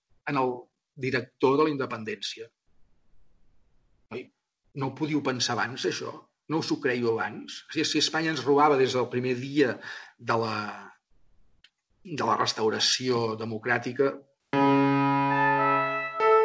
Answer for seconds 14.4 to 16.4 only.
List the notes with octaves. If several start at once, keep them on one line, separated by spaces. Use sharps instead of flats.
C#3
A5
E5
A4 E5